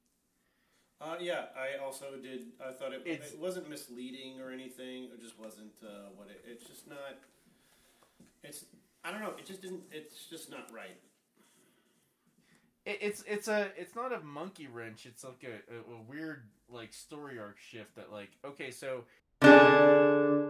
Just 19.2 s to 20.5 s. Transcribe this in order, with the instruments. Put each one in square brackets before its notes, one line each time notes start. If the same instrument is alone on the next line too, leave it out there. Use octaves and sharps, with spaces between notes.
[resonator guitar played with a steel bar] D3 D4 G#4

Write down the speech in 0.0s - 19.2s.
Uh, yeah, I also did. I thought it, It's- it wasn't misleading or anything. It just wasn't uh, what it. It's just not. It's. I don't know. It just didn't. It's just not right. It, it's it's a it's not a monkey wrench. It's like a, a, a weird like story arc shift that like okay, so